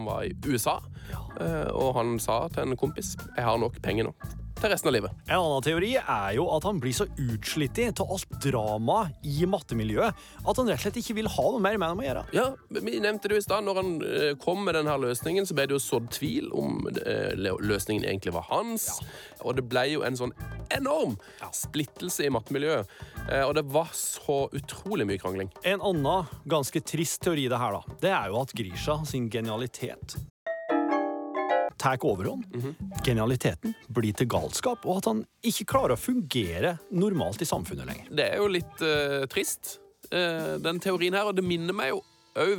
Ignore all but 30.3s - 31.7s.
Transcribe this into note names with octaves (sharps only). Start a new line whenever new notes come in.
E5
D4 E4 A4 A#4 D#5 F5
D4 G4 A4 D5 G5 C#6
F#4 D#5 G5
A#4 C5 D5 F5 G#5